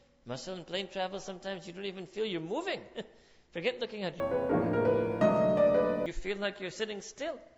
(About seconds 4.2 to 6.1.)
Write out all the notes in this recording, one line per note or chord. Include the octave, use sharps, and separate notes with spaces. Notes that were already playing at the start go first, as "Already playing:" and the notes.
Already playing: F2 C3 E3 C#5
B4
A2 F3 A#3 D4 A#4
A#4
B4
D3 F#3 A3 D4 D#5
D5
B4